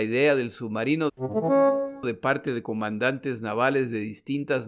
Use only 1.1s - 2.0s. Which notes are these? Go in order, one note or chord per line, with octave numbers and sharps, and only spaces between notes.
C3
G#2
A3
E3
C#4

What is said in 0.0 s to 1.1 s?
idea del submarino